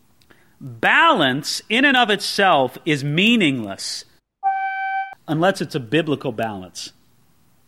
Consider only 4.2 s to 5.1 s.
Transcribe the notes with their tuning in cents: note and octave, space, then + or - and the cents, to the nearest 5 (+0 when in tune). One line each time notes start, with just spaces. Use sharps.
G5 -25